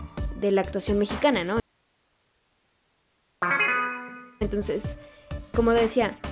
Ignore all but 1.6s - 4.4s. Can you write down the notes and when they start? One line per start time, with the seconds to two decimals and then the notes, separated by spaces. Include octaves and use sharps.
3.42 F3
3.51 C#4
3.59 G#4
3.68 B3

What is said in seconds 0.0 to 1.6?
de la actuación mexicana, ¿no?